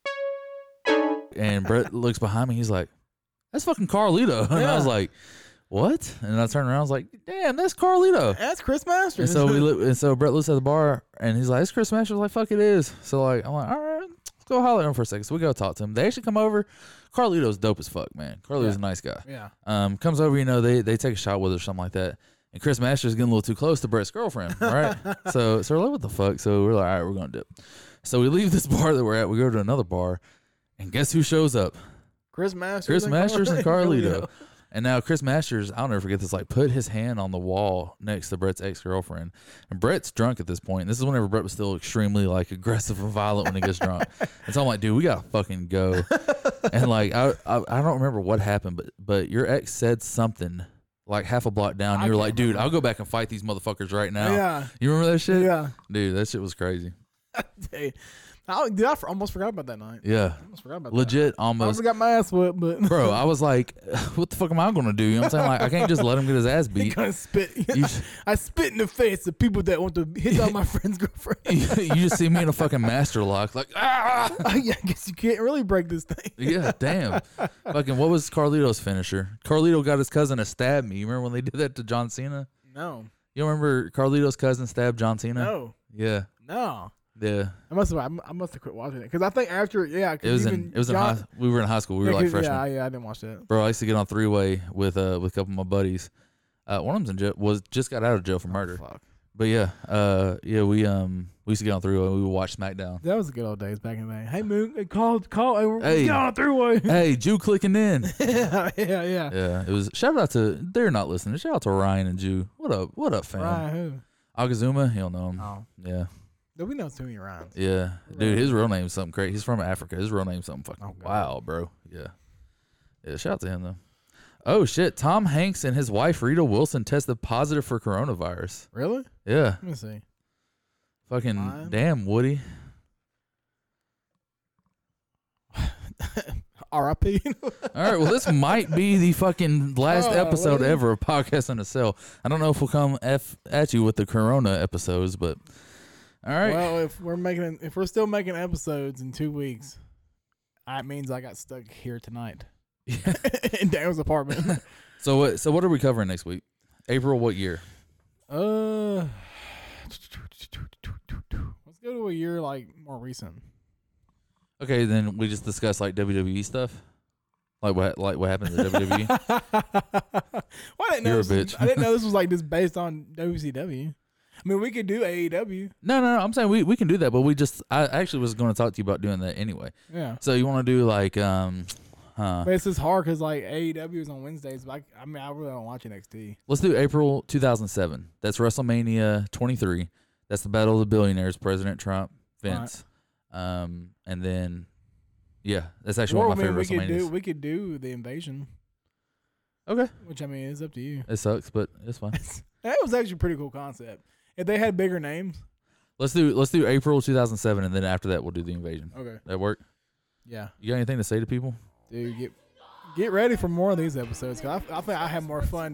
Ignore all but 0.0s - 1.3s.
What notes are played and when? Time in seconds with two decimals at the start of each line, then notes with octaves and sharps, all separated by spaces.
0.06 C#5
0.85 D4 D#4 A4 C#5 G#5 B5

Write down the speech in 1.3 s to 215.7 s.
and Brett looks behind me. He's like, "That's fucking Carlito," and I was like, "What?" And I turned around. I was like, "Damn, that's Carlito." That's Chris And Masters. so we, and so Brett looks at the bar, and he's like, "It's Chris Masters." Like, "Fuck, it is." So like, I'm like, "All right, go holler at him for a second. So we go talk to him. They actually come over. Carlito's dope as fuck, man. Carlito's Yeah. a nice guy. yeah. Um, comes over, you know, they they take a shot with her, or something like that. And Chris Masters getting a little too close to Brett's girlfriend, right? so so we're like, what the fuck? So we're like, all right, we're gonna dip. So we leave this bar that we're at. We go to another bar, and guess who shows up? Chris Masters. Chris and Masters and Carlito. And now Chris Masters, I'll never forget this. Like, put his hand on the wall next to Brett's ex girlfriend, and Brett's drunk at this point. This is whenever Brett was still extremely like aggressive and violent when he gets drunk. And so I'm like, dude, we gotta fucking go. and like, I, I I don't remember what happened, but but your ex said something like half a block down. You were like, dude. I'll go back and fight these motherfuckers right now. Yeah. You remember that shit? Yeah. Dude, that shit was crazy. Hey, I, dude, I almost forgot about that night. Yeah, I almost forgot about legit, that. I almost. almost got my ass whipped, but Bro, I was like, what the fuck am I gonna do? You know what I'm saying? Like, I can't just let him get his ass beat. of spit. You, I spit in the face of people that want to hit on my friend's girlfriend. you just see me in a fucking master lock, like, ah! yeah, I guess you can't really break this thing. Yeah, damn. Fucking, what was Carlito's finisher? Carlito got his cousin to stab me. You remember when they did that to John Cena? No, You remember Carlito's cousin stabbed John Cena? no, Yeah, no. Yeah. I must have. I must have quit watching it because I think after, yeah, It was even in. It was in. High, we were in high school. We were yeah, like freshmen. Yeah, yeah, I didn't watch that. Bro, I used to get on three way with uh with a couple of my buddies. Uh, one of them's in jail. Was just got out of jail for murder. Fuck. But yeah, uh, yeah, we um we used to get on three way. We would watch SmackDown. That was the good old days back in the day. Hey, Moon, call, call. Hey, hey. on three way. hey, Jew clicking in. yeah, yeah, yeah. Yeah, it was. Shout out to they're not listening. Shout out to Ryan and Jew. What up? What up, fam? Ryan, who? Agazuma, he'll know him. Oh, Yeah, we know too many Ryans. yeah, dude. His real name's something crazy. He's from Africa. His real name's something fucking Oh, God. wild, bro. Yeah, yeah. Shout out to him though. Oh shit! Tom Hanks and his wife Rita Wilson tested positive for coronavirus. Really? Yeah, Let me see. fucking damn Woody. R.I.P. All right, well, this might be the fucking last Oh, episode ever of Podcast in a Cell. I don't know if we'll come f at you with the Corona episodes, but all right. Well, if we're making, if we're still making episodes in two weeks, that means I got stuck here tonight in Daniel's apartment. so what? So what are we covering next week? April, what year? uh, let's go to a year like more recent. Okay, then we just discuss like WWE stuff, like what like what happens at WWE. well, I didn't know You're a this bitch. I didn't know this was like just based on WCW. I mean, we could do AEW. no, no, no. I'm saying we, we can do that, but we just I actually was going to talk to you about doing that anyway. Yeah. So you want to do like um, huh? But it's just hard because like AEW is on Wednesdays. But I, I mean, I really don't watch NXT. Let's do April 2007. That's WrestleMania 23. That's the Battle of the Billionaires. President Trump, Vince, um, and then yeah, that's actually Or one of my I mean, we favorite could do we could do the invasion, okay, which I mean it's up to you. it sucks, but it's fine. That was actually a pretty cool concept. If they had bigger names, let's do let's do April 2007, and then after that we'll do the invasion. okay, That work? yeah, You got anything to say to people? dude, get get ready for more of these episodes. Cause I, I think I have more fun